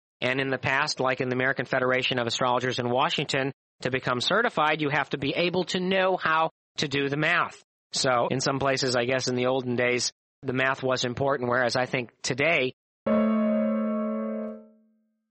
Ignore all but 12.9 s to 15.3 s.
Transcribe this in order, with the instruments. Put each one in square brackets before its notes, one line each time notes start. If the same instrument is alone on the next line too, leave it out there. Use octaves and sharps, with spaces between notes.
[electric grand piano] A3 A4 C5 C#5 D#5